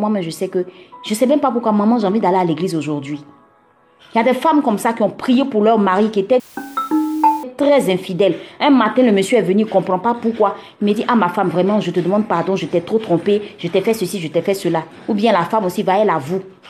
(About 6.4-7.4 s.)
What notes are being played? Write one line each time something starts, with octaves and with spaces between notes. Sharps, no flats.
C#4
E6
D#4
A5